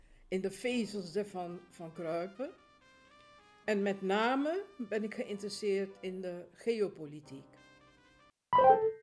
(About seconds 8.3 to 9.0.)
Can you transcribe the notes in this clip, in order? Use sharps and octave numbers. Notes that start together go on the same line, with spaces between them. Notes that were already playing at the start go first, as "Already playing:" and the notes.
B5
C5
G5
A4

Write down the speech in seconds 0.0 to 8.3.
in de vezels ervan van kruipen. En met name ben ik geïnteresseerd in de geopolitiek.